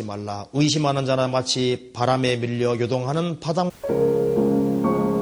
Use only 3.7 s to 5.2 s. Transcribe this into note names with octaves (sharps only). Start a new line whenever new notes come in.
C#5
C#2 C#3 F3 G#3 C#4 A#4
C#2 C#3 F3 G#3 C#4
C#2 C#3 F3 G#3 C#4 C#6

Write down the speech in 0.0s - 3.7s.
말라. 의심하는 자는 마치 바람에 밀려 요동하는 바닥